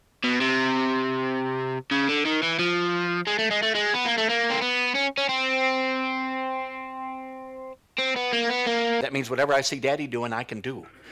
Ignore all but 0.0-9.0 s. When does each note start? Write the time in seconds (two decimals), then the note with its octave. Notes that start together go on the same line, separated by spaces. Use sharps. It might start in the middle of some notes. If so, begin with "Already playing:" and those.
0.24 B2
0.41 C3
1.91 C#3
2.09 D3
2.26 D#3
2.43 E3
2.59 F3
3.27 G#3
3.39 A3
3.51 G#3
3.63 A3
3.75 G#3
3.94 B3
4.06 A#3
4.18 A3
4.30 A#3
4.51 C4
4.62 B3
4.95 C#4
5.18 C#4
5.29 C4
7.99 C4
8.16 B3
8.33 A#3
8.49 B3
8.66 A#3